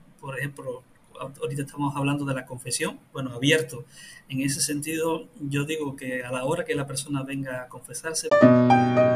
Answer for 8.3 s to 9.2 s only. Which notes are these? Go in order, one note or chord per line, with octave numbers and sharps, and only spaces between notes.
D5
B2 D#5
G5
D#5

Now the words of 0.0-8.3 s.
por ejemplo, ahorita estamos hablando de la confesión, bueno, abierto. En ese sentido, yo digo que a la hora que la persona venga a confesarse,